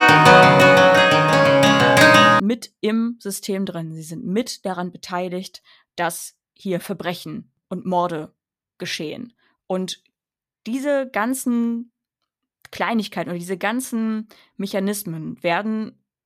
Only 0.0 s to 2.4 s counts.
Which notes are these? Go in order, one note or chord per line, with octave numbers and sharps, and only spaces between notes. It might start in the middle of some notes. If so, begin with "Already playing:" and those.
Already playing: B3 D#4 F#4
D#3
F#3 B3
C#3
B3 F#4
F#3
D#4 G#4
D#3
G#3 C#4
C#3
G#3 C#4
B2
G#3 D#4
G#3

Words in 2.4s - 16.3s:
mit im System drin. Sie sind mit daran beteiligt, dass hier Verbrechen und Morde geschehen. Und diese ganzen Kleinigkeiten oder diese ganzen Mechanismen werden